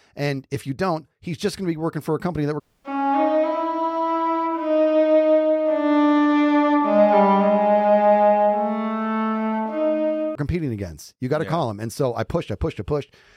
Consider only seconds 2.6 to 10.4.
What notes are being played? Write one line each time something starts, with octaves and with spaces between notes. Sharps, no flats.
C#4
D#4
E4
D#4
D4
G#3
G3
G#3
A3
D#4